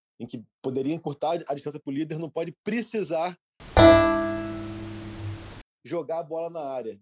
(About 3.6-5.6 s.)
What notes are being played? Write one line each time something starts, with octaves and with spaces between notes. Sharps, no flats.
G#2 D4 E4